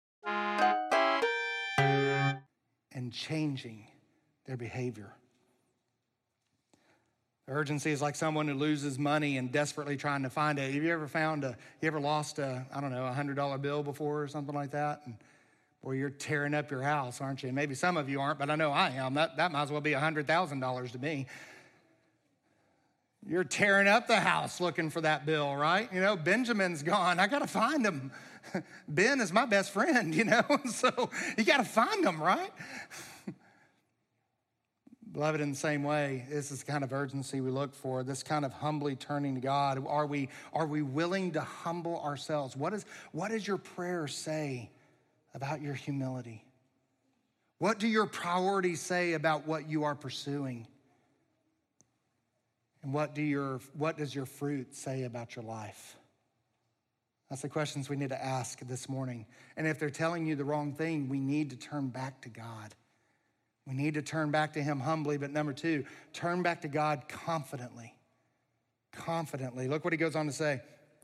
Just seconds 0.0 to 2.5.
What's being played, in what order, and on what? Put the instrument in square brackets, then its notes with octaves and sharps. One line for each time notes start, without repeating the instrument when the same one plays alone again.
[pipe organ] G#3 F4
[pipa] D#4 F#5
[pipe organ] C#4 E4 C6 [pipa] G4 E5
[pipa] A#4 [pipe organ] G5 A6
[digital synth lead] C#3 [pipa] G4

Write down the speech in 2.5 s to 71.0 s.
and changing their behavior. urgency is like someone who loses money and desperately trying to find it. Have you ever found a, you ever lost a, I don't know, a hundred dollar bill before or something like that? And boy, you're tearing up your house, aren't you? Maybe some of you aren't, but I know I am. That, that might as well be a hundred thousand dollars to me. You're tearing up the house looking for that bill, right? You know, Benjamin's gone. I got to find him. Ben is my best friend, you know, so you got to find him, right? Beloved, in the same way, this is the kind of urgency we look for, this kind of humbly turning to God. Are we, are we willing to humble ourselves? What, is, what does your prayer say about your humility? What do your priorities say about what you are pursuing? And what, do your, what does your fruit say about your life? That's the questions we need to ask this morning. And if they're telling you the wrong thing, we need to turn back to God. We need to turn back to Him humbly. But number two, turn back to God confidently. Confidently. Look what He goes on to say.